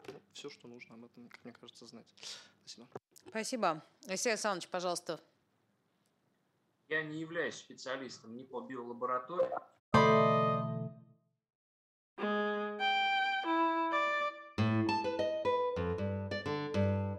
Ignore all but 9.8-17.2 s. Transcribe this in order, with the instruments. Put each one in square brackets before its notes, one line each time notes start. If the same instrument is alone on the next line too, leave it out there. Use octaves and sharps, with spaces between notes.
[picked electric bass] B2 D3 E3 [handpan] A3 [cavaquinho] C5 D5 B5 [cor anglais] D#5
[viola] G#3
G5
E4
D5
[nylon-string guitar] A2
A5
B4
D#5
B4
F2
G2
D5
D3
G2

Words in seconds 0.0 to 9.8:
Вот все, что нужно об этом, как мне кажется, знать. Спасибо. Спасибо. Алексей Александрович, пожалуйста. Я не являюсь специалистом ни по биолаборатории,